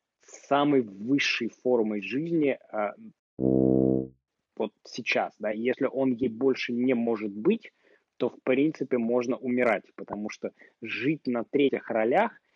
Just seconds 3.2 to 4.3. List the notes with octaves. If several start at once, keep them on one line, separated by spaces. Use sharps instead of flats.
C2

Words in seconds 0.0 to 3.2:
самой высшей формой жизни э,